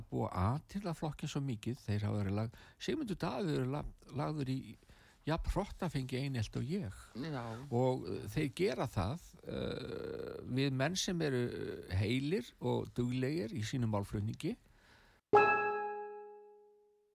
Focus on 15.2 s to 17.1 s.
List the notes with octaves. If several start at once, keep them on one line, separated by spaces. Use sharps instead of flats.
G#4 G#5 E6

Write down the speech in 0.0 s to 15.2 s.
er búið aðtila flokkin svo mikið. Þeir hafa verið lag Sigmundur Davíð er lag, lagður í ja, hrottafengi einelt og ég. Já, og uh, þeir gera það uh, við menn sem eru uh, heilir og duglegir í sínum málflutningi